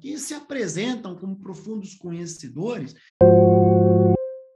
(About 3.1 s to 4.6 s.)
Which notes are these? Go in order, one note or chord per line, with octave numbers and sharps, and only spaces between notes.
G#2 F3 F#4 C5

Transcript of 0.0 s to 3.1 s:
que se apresentam como profundos conhecedores,